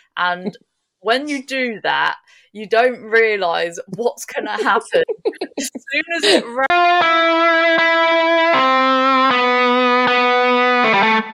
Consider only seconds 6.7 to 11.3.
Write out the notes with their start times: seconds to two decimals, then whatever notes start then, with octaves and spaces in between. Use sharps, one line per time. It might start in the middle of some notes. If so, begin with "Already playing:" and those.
Already playing: F4
7.02 E4
7.78 E4
8.54 C4
9.31 B3
10.07 B3
10.84 A3
10.94 G3
11.03 A3